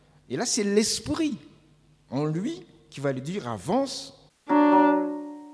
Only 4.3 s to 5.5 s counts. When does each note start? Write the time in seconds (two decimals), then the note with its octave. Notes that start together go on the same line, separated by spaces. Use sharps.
4.49 F#3 D4
4.72 F#3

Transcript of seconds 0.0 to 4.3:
Et là, c'est l'esprit en lui qui va lui dire avance